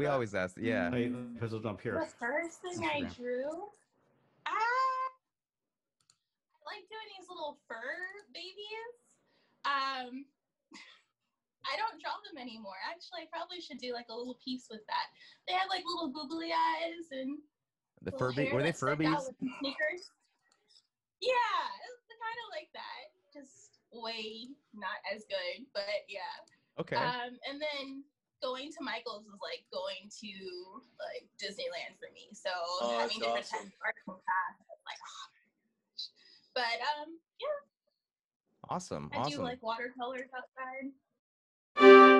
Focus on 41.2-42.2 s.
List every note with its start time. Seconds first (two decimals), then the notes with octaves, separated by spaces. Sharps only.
41.78 C4 G4 D5